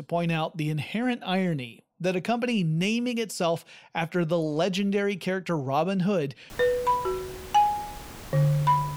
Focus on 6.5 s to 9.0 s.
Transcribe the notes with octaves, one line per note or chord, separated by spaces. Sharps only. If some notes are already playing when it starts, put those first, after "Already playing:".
B4
B5
F#4
G#5
D3
B5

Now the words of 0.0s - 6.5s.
point out the inherent irony that a company naming itself after the legendary character Robin Hood,